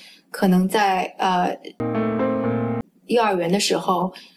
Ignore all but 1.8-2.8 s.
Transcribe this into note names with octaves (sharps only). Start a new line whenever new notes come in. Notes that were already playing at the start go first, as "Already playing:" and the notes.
Already playing: A#2 C4 D#4
A3
C4
A#2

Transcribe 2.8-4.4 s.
幼儿园的时候，